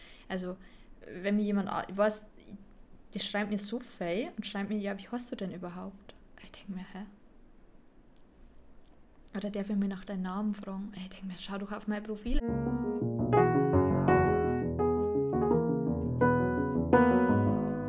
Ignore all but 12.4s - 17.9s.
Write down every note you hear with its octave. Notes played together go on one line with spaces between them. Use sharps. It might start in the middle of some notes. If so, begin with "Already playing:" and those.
Already playing: A#3
C#2
B3
G#3
A#2
B1
G#4
E3 F#4
C#3
F#2
F#1
E2 F#4
G#3
B2
E2
B3 G#4
G#3
C#3
D#2 F#4
G#4
E3 A#3 A#4
C#3
E2
E1
E2 B3 B4
F#3
C#3
E2
A#3 B3 B4
F#3
G#2
G#1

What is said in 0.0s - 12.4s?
Also, wenn mir jemand, ich weiß, die schreibt mir so viel und schreibt mir, ja, wie heißt du denn überhaupt? Ich denke mir, hä? Oder darf ich mich nach deinem Namen fragen? Ich denke mir, schau doch auf mein Profil.